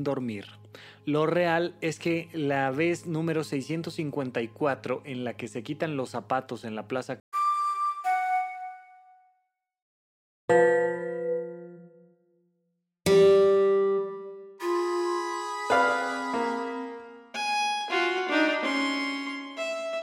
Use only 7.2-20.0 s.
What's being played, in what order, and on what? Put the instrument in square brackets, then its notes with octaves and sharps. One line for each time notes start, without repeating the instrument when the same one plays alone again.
[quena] D6
F#5
[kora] F3 [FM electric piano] B4
[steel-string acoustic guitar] G3
[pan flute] F4 [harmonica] G#4 B5
[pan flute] C4 [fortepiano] B4 D5 F5
[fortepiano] A#3
[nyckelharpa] G#5
F4 F#4
D4 D#4
C#4 C6
E5